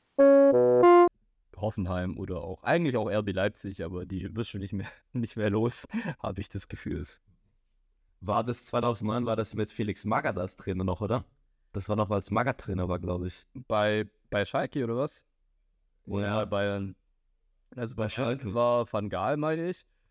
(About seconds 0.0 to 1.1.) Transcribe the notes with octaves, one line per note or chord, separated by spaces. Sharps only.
C#4
B2
F4